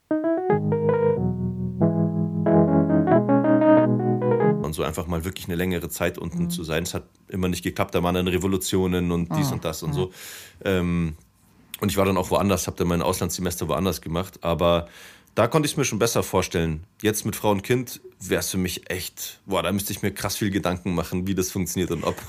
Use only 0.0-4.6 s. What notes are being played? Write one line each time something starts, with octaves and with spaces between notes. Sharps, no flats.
D#4
E4
F#4
G#2 D#3 G#3 G#4
A#4
B4
A#4
E2 B2 F#3
G#2 E3 G#3
F#2 E3 G#3 E4
C#4
D#4
F#4
B2 G#3 E4
C#4
D#4
D#4
B2 G#3 D#4
F#4
B4
A#4
C#3 E3 G#3 G#4